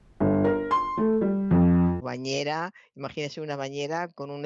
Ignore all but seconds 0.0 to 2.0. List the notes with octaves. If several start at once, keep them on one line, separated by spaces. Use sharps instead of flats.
G1
A#4
C6
A3
G3
F2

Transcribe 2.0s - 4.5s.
bañera, imagínese una bañera con un